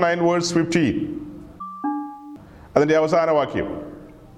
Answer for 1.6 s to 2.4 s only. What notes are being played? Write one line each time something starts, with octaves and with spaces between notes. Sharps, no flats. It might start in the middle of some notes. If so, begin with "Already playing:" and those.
Already playing: D6
D4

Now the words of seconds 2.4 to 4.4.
അതിന്റെ അവസാന വാക്യം.